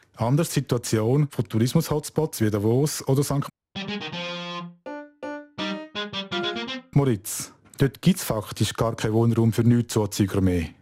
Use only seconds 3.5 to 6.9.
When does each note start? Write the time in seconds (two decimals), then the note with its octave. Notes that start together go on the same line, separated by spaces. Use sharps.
3.76 G3
3.88 G#3
4.01 D#3
4.13 F3 C4
4.86 D4
5.23 D4
5.58 G3 D#4
5.95 G#3
6.13 G3
6.32 G3 F4
6.44 G#3
6.56 A#3
6.68 C4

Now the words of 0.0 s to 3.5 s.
Anders Situation von Tourismus-Hotspots wie Davos oder St.